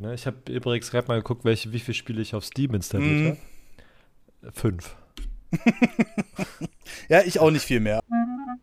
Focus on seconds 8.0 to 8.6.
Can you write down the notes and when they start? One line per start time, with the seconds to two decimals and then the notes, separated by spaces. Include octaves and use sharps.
8.11 A#3
8.25 B3
8.37 C#4
8.46 B3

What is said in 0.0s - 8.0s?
Ne? Ich habe übrigens gerade mal geguckt, welche, wie viele Spiele ich auf Steam installiert mm. habe. Fünf. ja, ich auch nicht viel mehr.